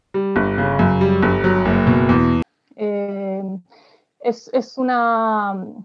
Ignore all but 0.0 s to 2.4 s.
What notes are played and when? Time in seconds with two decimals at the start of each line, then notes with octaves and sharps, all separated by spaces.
0.14 G3
0.36 G1
0.58 C#3
0.79 F#2
1.01 G3
1.23 G1
1.44 F#3
1.65 F#1
1.87 B2
2.09 E2